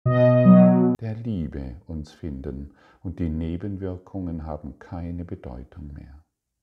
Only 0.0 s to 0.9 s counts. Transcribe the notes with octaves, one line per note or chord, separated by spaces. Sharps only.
B2 D#5
F#3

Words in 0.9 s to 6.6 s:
der Liebe uns finden und die Nebenwirkungen haben keine Bedeutung mehr.